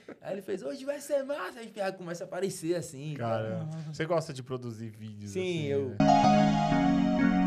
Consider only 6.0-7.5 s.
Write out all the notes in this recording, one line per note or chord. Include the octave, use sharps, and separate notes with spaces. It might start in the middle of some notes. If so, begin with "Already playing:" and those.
Already playing: D#3 G#3 C#4 D#5 F#5
F5 G#5
D#3 G#3 C#4 D#5 F#5
F#3 A#3 C#4
F#3 A#3 C#4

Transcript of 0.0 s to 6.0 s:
Aí ele fez, hoje vai ser massa. Aí os pirrais começam a aparecer assim. Cara, você gosta de produzir vídeos Sim, assim, eu né?